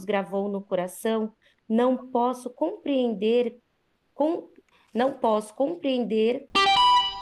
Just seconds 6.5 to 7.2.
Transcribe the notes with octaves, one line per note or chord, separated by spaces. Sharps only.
G4
G5
B5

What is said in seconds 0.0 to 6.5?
gravou no coração, não posso compreender com, não posso compreender